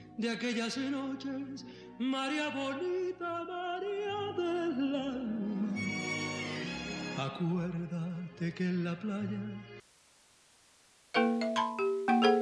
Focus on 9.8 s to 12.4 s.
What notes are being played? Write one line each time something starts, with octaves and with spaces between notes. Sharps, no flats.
A#3 E4 A4 B4 F5
E5
A5 B5 C6
G4
A#3 E4 F#5
G#4 A4 C5 F#5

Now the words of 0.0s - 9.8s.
de aquellas noches, María bonita, María del alma. Acuérdate que en la playa,